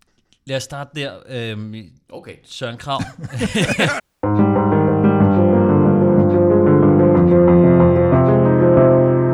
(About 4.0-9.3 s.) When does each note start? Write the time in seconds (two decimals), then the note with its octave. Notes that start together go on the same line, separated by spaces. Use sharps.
4.23 G#2
4.39 G3
4.56 G#2
4.72 D#3
4.88 G#2
5.04 G3
5.20 G2
5.37 F3
5.53 A#3
5.69 D3
5.85 G2
6.01 F3
6.18 G2
6.34 F3
6.50 G#3
6.66 D3
6.83 G2
6.99 F3
7.15 F2
7.31 F3
7.47 F2
7.63 C3
7.80 F2
7.96 F3
8.12 C3
8.28 G#3
8.45 D#4
8.60 F3
8.77 C3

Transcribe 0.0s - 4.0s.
lad os starte der. Øhm, Okay. Søren Krav.